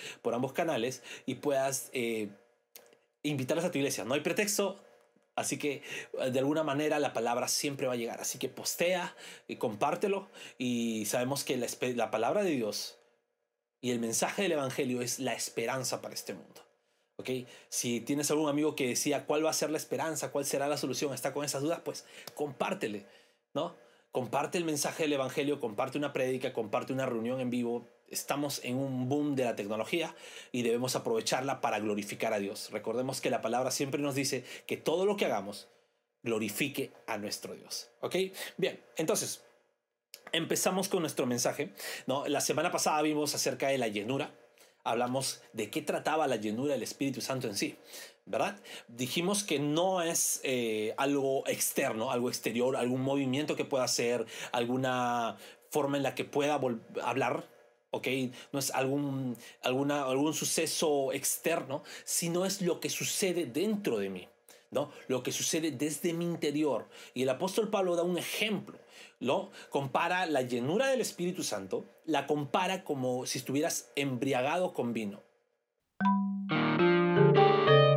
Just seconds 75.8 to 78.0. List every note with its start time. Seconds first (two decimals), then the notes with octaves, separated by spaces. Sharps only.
76.01 G3 B5
76.51 A#2 D#3
76.79 F3 D4 F4
77.16 D3 G#3 G4 G#4
77.36 A2 G4 G#4 G5
77.67 C#3 C4 A4 D5 D#5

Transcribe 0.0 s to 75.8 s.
por ambos canales y puedas eh, a tu iglesia. No hay pretexto, Así que de alguna manera la palabra siempre va a llegar. Así que postea y compártelo. Y sabemos que la, la palabra de Dios y el mensaje del Evangelio es la esperanza para este mundo. ¿ok? Si tienes algún amigo que decía cuál va a ser la esperanza, cuál será la solución, está con esas dudas, pues compártele, ¿no? Comparte el mensaje del Evangelio, comparte una prédica, comparte una reunión en vivo. Estamos en un boom de la tecnología y debemos aprovecharla para glorificar a Dios. Recordemos que la palabra siempre nos dice que todo lo que hagamos glorifique a nuestro Dios. ¿Ok? Bien, entonces, empezamos con nuestro mensaje. ¿no? La semana pasada vimos acerca de la llenura. Hablamos de qué trataba la llenura del Espíritu Santo en sí, ¿verdad? Dijimos que no es eh, algo externo, algo exterior, algún movimiento que pueda hacer, alguna forma en la que pueda hablar, ¿ok? No es algún, alguna, algún suceso externo, sino es lo que sucede dentro de mí. ¿No? Lo que sucede desde mi interior. Y el apóstol Pablo da un ejemplo, ¿no? Compara la llenura del Espíritu Santo, la compara como si estuvieras embriagado con vino.